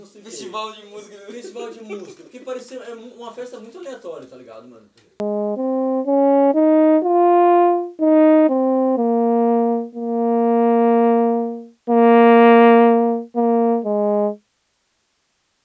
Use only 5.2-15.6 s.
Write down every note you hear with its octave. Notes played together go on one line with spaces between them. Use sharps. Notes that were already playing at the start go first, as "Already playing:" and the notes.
Already playing: G#3
C4
C#4
D#4
F4
D#4
C4
A#3
A#3
A#3
A#3
G#3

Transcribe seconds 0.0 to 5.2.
não sei? Festival de música. Festival de música. Porque parecia é uma festa muito aleatória, tá ligado, mano?